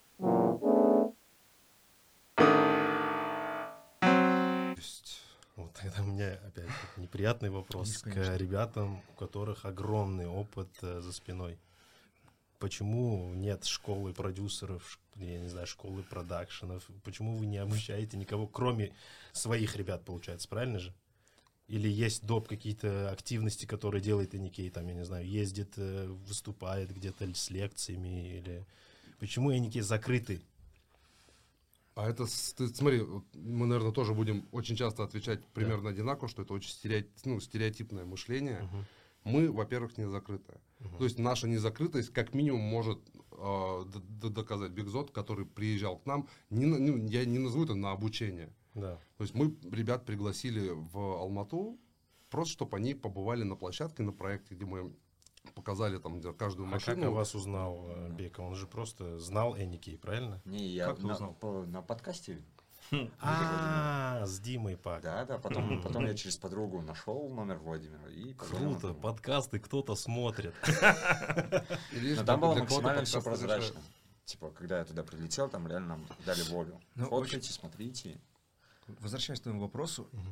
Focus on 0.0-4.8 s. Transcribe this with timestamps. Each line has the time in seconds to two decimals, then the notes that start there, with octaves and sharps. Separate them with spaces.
0.21 E2 A#2 C#3 F#3
0.63 A3 B3 C#4 D4 G#4
2.38 A1 D3 D#3 D#6
4.02 F#3 C4